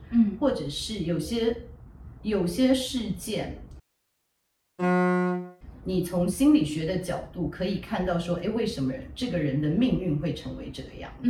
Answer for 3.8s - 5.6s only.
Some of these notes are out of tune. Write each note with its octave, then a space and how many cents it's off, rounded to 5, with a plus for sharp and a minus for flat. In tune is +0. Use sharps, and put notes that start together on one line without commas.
F#3 -45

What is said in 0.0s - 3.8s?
嗯，或者是有些有些事件，